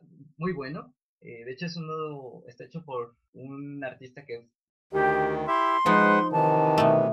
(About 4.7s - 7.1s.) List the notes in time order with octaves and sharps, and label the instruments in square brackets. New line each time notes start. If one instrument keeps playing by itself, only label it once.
[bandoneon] D2 D#3 [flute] G4
[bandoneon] E4 G4 E5 [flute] C6
[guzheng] F3 D#4 [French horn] G#3 [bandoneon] B4 C5 F#5
[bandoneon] C3 E3 [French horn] D#3 [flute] A5
[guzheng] B2 A3